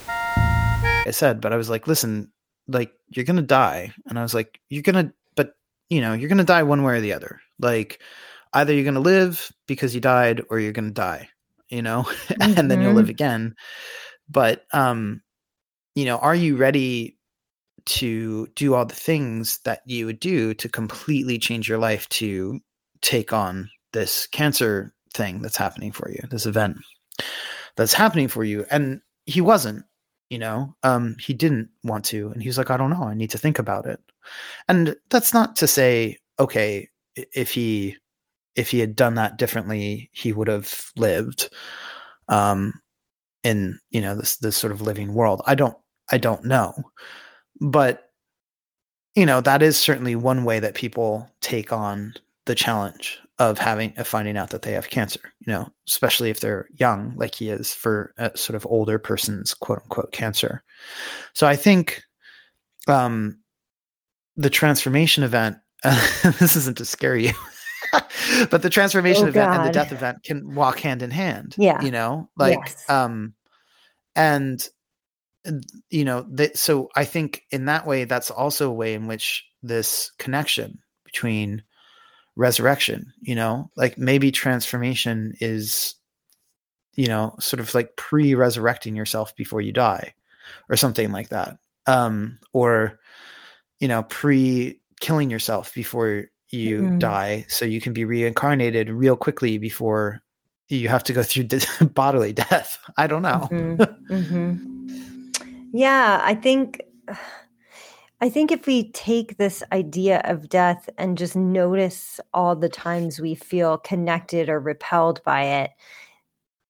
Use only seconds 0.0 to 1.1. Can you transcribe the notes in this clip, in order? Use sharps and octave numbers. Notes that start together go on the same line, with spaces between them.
F5 A#5
D#1 A1
A#4 G#5